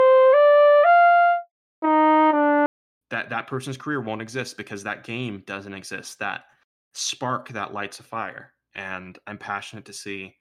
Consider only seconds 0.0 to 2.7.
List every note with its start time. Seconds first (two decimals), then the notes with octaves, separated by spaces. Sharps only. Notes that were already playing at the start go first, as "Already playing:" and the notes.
Already playing: C5
0.33 D5
0.84 F5
1.83 D#4
2.33 D4